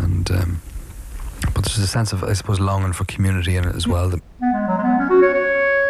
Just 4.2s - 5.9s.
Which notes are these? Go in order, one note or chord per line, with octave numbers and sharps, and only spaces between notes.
B3
G#3
F#3
G#3
B3
C#4
F#4
C#5
C#5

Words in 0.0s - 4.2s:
And um, but there's a sense of I suppose longing for community in it as well that